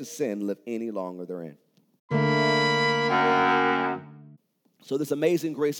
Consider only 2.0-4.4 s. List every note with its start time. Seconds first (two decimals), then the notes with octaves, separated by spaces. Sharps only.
2.11 D3 A3 A#3 B5
3.10 F#2 G5